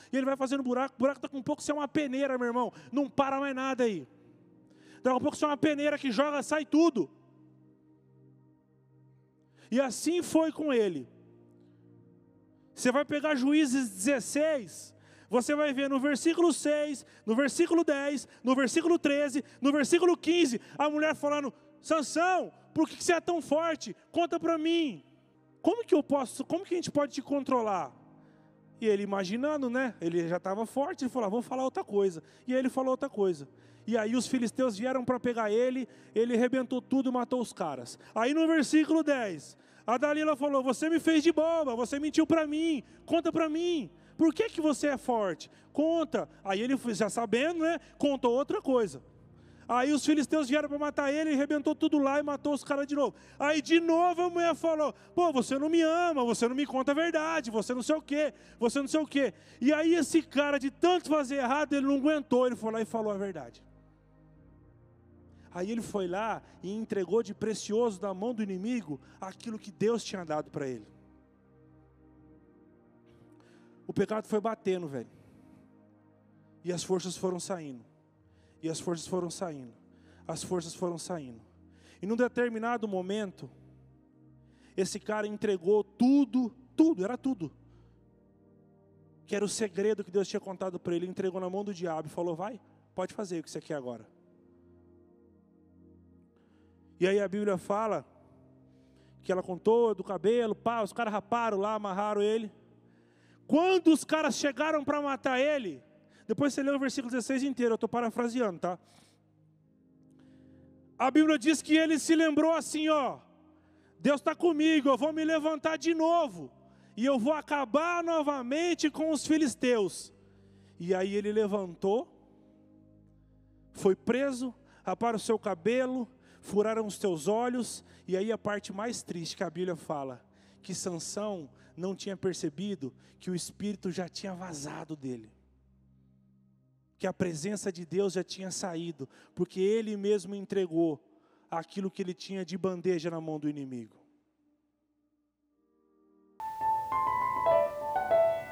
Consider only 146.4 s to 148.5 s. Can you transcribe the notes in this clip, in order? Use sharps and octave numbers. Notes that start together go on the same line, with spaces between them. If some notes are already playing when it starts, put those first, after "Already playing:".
Already playing: A5
A5
C6
B5
C6
B5
E5
D5
D5
A5
F#5
E5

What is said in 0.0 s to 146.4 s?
E ele vai fazendo buraco, o buraco está com um pouco, você é uma peneira, meu irmão. Não para mais nada aí. Daqui a pouco você é uma peneira que joga, sai tudo. E assim foi com ele. Você vai pegar Juízes 16, você vai ver no versículo 6, no versículo 10, no versículo 13, no versículo 15, a mulher falando: Sansão, por que você é tão forte? Conta para mim. Como que eu posso, como que a gente pode te controlar? E ele imaginando, né? Ele já estava forte, ele falou: ah, vou falar outra coisa. E aí ele falou outra coisa. E aí os filisteus vieram para pegar ele, ele arrebentou tudo e matou os caras. Aí no versículo 10, a Dalila falou: Você me fez de boba, você mentiu para mim, conta para mim. Por que, que você é forte? Conta. Aí ele, já sabendo, né? Contou outra coisa. Aí os filisteus vieram para matar ele, ele arrebentou tudo lá e matou os caras de novo. Aí de novo a mulher falou: Pô, você não me ama, você não me conta a verdade, você não sei o quê, você não sei o quê. E aí esse cara, de tanto fazer errado, ele não aguentou, ele foi lá e falou a verdade. Aí ele foi lá e entregou de precioso na mão do inimigo aquilo que Deus tinha dado para ele. O pecado foi batendo, velho. E as forças foram saindo. E as forças foram saindo. As forças foram saindo. E num determinado momento, esse cara entregou tudo, tudo, era tudo. Que era o segredo que Deus tinha contado para ele, entregou na mão do diabo e falou: "Vai, pode fazer o que você quer agora". E aí a Bíblia fala que ela contou do cabelo, pá, os caras raparam lá, amarraram ele. Quando os caras chegaram para matar ele, depois você lê o versículo 16 inteiro, eu estou parafraseando, tá? A Bíblia diz que ele se lembrou assim, ó. Deus está comigo, eu vou me levantar de novo. E eu vou acabar novamente com os filisteus. E aí ele levantou, foi preso, raparam o seu cabelo, furaram os teus olhos, e aí a parte mais triste que a Bíblia fala, que Sansão não tinha percebido que o espírito já tinha vazado dele. Que a presença de Deus já tinha saído, porque ele mesmo entregou aquilo que ele tinha de bandeja na mão do inimigo.